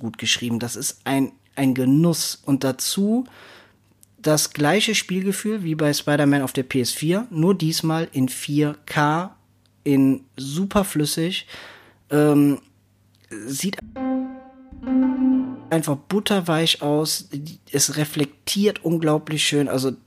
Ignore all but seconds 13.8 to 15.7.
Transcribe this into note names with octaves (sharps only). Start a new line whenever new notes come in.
A3
C4
D4
A#3
C4
D4
C4
A3
A#2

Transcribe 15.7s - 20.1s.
einfach butterweich aus. Es reflektiert unglaublich schön. Also